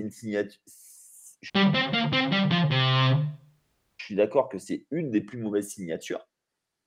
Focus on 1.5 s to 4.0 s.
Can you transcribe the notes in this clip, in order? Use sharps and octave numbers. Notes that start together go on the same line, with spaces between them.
G3
C4
A#3
C4
G3
F3
C3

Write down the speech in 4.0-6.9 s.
suis d'accord que c'est une des plus mauvaises signatures,